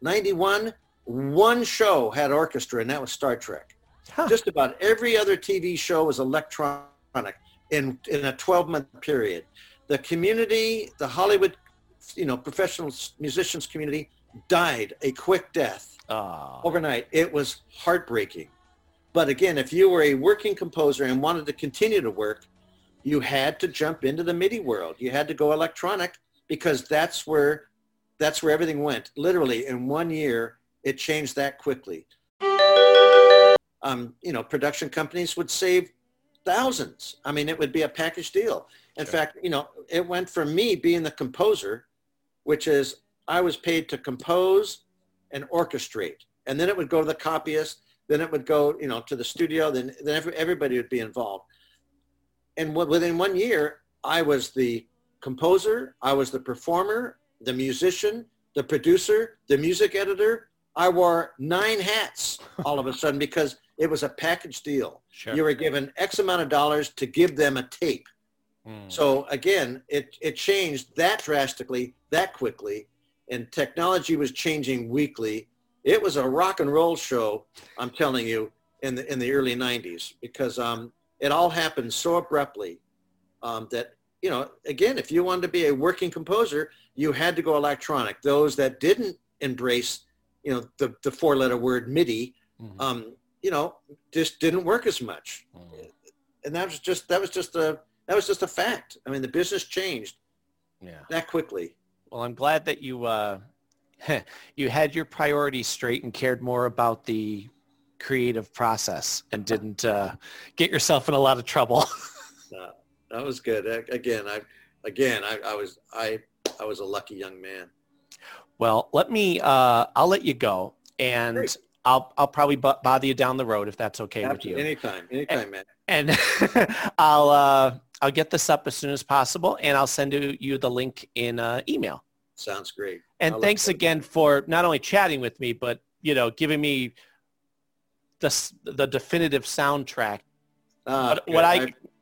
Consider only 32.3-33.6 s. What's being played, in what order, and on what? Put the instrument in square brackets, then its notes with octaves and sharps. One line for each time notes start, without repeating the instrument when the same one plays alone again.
[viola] G4
[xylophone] D5
B4
B4
B4
D5